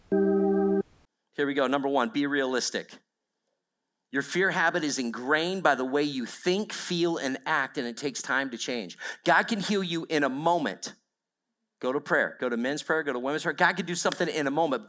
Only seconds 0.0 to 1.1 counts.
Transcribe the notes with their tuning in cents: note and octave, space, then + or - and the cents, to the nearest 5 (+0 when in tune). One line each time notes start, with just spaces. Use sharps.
G3 +0 D#4 +35 G4 +0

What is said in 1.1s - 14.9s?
Here we go. Number one, be realistic. Your fear habit is ingrained by the way you think, feel, and act, and it takes time to change. God can heal you in a moment. Go to prayer, go to men's prayer, go to women's prayer. God can do something in a moment.